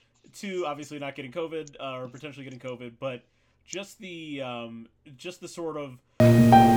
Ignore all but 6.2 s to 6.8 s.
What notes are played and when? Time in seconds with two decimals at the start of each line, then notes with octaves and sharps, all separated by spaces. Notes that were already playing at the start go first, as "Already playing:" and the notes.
Already playing: A#2 D#5
6.38 A#2
6.52 G5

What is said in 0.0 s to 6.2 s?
too. Obviously, not getting COVID uh, or potentially getting COVID, but just the um, just the sort of